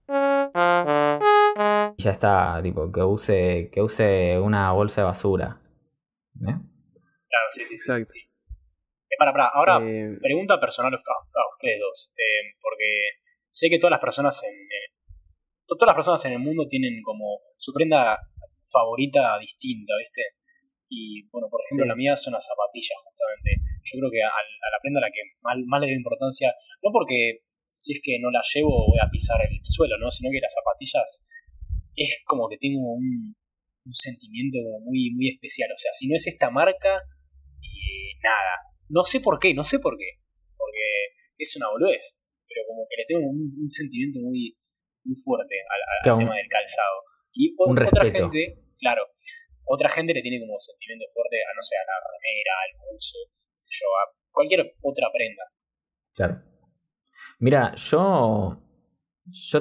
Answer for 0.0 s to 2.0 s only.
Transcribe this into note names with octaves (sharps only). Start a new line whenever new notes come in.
C#4
F3
D3
G#4
G#3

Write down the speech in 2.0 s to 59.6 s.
ya está, tipo, que use, que use una bolsa de basura. ¿Eh? Claro, sí, sí, sí. sí, Exacto. sí. Eh, para, para, ahora, Eh, pregunta personal a, a ustedes dos. eh, porque sé que todas las personas en. eh, to- todas las personas en el mundo tienen como su prenda favorita distinta, ¿viste? Y bueno, por ejemplo, Sí. la mía son las zapatillas, justamente. Yo creo que a, a la prenda a la que más, más le doy importancia, no porque si es que no la llevo voy a pisar el suelo, ¿no? Sino que las zapatillas es como que tengo un, un sentimiento muy, muy especial. O sea, si no es esta marca, eh, nada. No sé por qué, no sé por qué. Porque es una boludez. Pero como que le tengo un, un sentimiento muy, muy fuerte al, al- Claro, tema del calzado. Y un otra respeto. gente, claro, otra gente le tiene como sentimiento fuerte a, no sé, a la remera, al buzo, qué sé yo, a cualquier otra prenda. Claro. Mira, yo. Yo